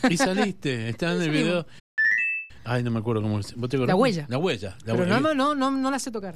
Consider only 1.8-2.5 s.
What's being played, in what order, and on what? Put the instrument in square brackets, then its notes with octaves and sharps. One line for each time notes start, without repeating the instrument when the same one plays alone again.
[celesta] A6
A#6
B6
E7